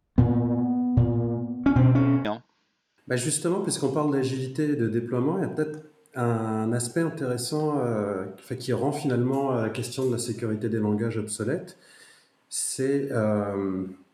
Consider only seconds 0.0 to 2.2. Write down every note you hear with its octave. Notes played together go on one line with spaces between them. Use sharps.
A#2 B3
A#2
C#4
B2 C4
C#4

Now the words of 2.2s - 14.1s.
Hein. Bah justement, puisqu'on parle d'agilité et de déploiement, il y a peut-être un aspect intéressant euh, qui- rend finalement la question de la sécurité des langages obsolète, c'est euh,